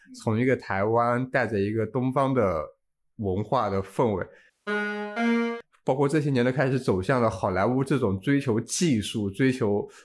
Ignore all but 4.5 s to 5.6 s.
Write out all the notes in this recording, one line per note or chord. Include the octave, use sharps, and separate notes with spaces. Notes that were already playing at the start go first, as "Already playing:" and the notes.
G#3
A#3